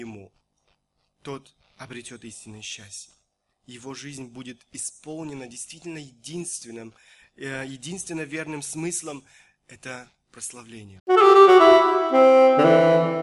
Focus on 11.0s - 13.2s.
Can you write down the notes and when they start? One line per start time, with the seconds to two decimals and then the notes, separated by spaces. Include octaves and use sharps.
11.09 F#4
11.17 A4
11.21 G4
11.35 G4
11.48 F#4
11.60 E4
12.12 C4
12.58 D3
12.64 E3